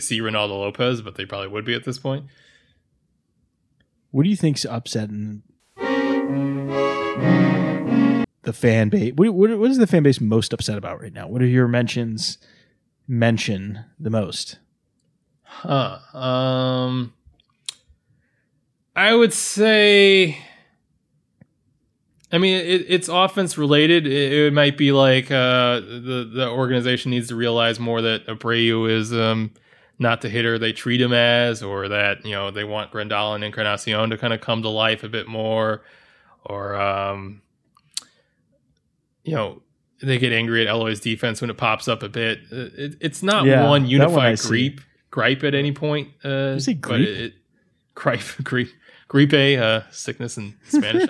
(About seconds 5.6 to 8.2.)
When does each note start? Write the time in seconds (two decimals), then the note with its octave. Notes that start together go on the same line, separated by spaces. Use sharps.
5.80 C4 C#4 G4 A#4
6.26 C#3
6.69 E4 G#4 C#5
7.17 C3 D#3 F3 F#3 C#4 D#4
7.83 C3 G#3 A#3 C#4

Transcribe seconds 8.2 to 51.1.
the fan base? What, what, what is the fan base most upset about right now? What are your mentions mention the most? Huh. Um, I would say. I mean, it, it's offense related. It, it might be like uh, the the organization needs to realize more that Abreu is um, not the hitter they treat him as, or that you know they want Grandal and Encarnacion to kind of come to life a bit more, or um, you know they get angry at Eloy's defense when it pops up a bit. It, it's not Yeah, one one unified see. gripe gripe at any point. Uh, you say gripe? It, gripe, gripe, gripe, uh, sickness in Spanish.